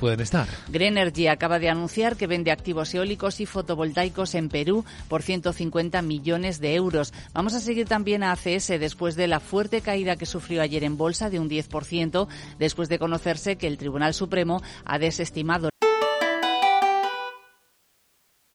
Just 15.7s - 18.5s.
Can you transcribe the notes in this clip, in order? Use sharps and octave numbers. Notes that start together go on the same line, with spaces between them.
A4
D5
E4
B4 F#5
G4
G4
B4